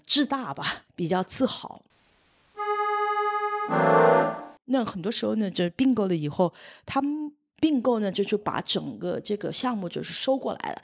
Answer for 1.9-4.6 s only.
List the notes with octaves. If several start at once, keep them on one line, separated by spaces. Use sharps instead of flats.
G#4
E3 F#3 A3 A#3 C4 D4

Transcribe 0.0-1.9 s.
自大吧，比较自豪。